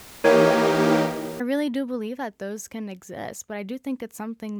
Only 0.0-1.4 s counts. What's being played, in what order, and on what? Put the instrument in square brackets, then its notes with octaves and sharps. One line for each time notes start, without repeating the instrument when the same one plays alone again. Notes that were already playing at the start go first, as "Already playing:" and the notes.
[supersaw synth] E3 A#3 D#4 G4 [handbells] A#4 C#5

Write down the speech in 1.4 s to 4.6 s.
really do believe that those can exist, but I do think it's something